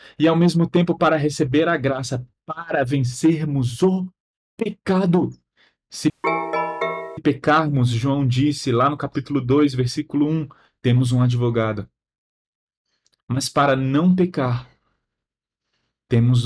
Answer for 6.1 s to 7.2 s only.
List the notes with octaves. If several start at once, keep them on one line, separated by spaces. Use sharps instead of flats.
E4 G4 A#4 E5 G#5
A#4 D#5 G#5 B5
G4 A#4 E5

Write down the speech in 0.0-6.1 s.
e ao mesmo tempo para receber a graça para vencermos o pecado. Se